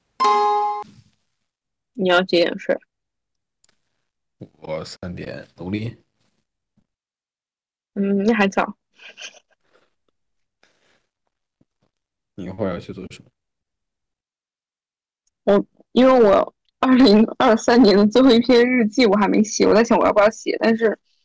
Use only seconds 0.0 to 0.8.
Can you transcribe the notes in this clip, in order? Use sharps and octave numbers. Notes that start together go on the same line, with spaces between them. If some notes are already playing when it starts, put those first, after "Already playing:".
G#4 C6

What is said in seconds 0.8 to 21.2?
你要几点睡？我三点努力。嗯，那还早。你一会儿要去做什么？我因为我二零二三年的最后一篇日记我还没写，我在想我要不要写，但是